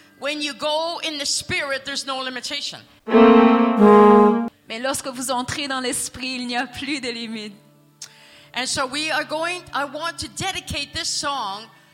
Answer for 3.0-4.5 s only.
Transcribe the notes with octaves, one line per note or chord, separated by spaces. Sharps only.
A3 A#3 C4
G#3 A#3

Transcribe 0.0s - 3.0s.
when you go in the spirit, there's no limitation.